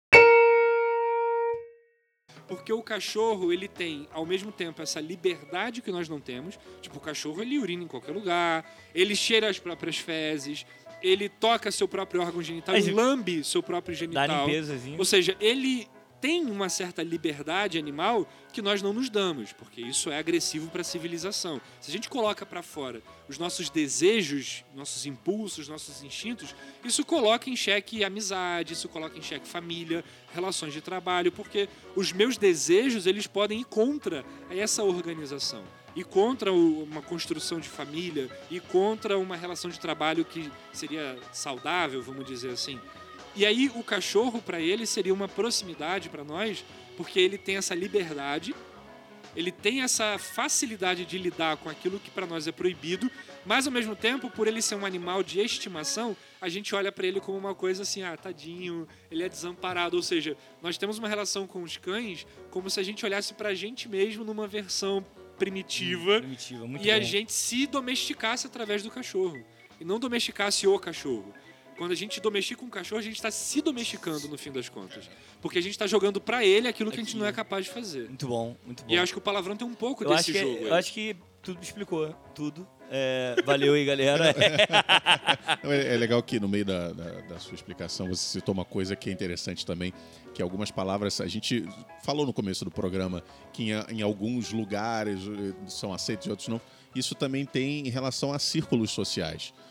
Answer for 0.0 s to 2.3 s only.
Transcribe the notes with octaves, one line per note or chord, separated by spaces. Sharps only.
A#4 C#7 E7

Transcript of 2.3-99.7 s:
porque o cachorro ele tem ao mesmo tempo essa liberdade que nós não temos. Tipo, o cachorro ele urina em qualquer lugar, ele cheira as próprias fezes, ele toca seu próprio órgão genital, Mas- ele lambe seu próprio Dá genital. limpezazinho. Ou seja, ele tem uma certa liberdade animal que nós não nos damos, porque isso é agressivo para a civilização. Se a gente coloca para fora os nossos desejos, nossos impulsos, nossos instintos, isso coloca em xeque amizade, isso coloca em xeque família, relações de trabalho, porque os meus desejos eles podem ir contra essa organização e contra uma construção de família e contra uma relação de trabalho que seria saudável, vamos dizer assim. E aí o cachorro para ele seria uma proximidade para nós, porque ele tem essa liberdade ele tem essa facilidade de lidar com aquilo que para nós é proibido, mas ao mesmo tempo, por ele ser um animal de estimação, a gente olha para ele como uma coisa assim, ah, tadinho, ele é desamparado, ou seja, nós temos uma relação com os cães como se a gente olhasse pra gente mesmo numa versão primitiva Primitiva, muito e a gente se domesticasse através do cachorro e não domesticasse o cachorro. Quando a gente domestica um cachorro, a gente está se domesticando no fim das contas. Porque a gente está jogando pra ele aquilo que a gente não é capaz de fazer. Muito bom, muito bom. E eu acho que o palavrão tem um pouco Eu desse acho que, jogo. eu aí. acho que tudo explicou, tudo. É, valeu aí, galera. Não, É, é legal que no meio da, da- da sua explicação você citou uma coisa que é interessante também, que algumas palavras a gente falou no começo do programa que em, em alguns lugares eh, são aceitos e outros não. Isso também tem em relação a círculos sociais.